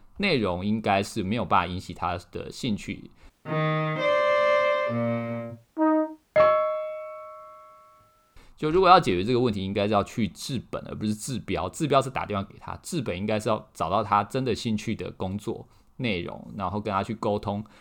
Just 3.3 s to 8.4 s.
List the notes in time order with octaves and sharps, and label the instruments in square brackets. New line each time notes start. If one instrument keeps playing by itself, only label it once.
[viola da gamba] D#3
C5 D5
A#2
[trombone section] D#4
[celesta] D#5 [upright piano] C#6 E6 C7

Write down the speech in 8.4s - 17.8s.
就如果要解决这个问题，应该是要去治本，而不是治标。治标是打电话给他，治本应该是要找到他真的兴趣的工作内容，然后跟他去沟通